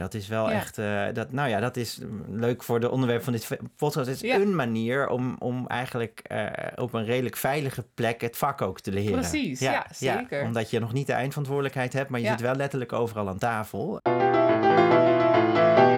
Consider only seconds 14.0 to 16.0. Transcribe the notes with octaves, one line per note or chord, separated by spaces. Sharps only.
B2 F4
G4
E4
A2
G4
E3
F4
B2 E4
F4
E4
A2 F4
E3 E4
B2 G4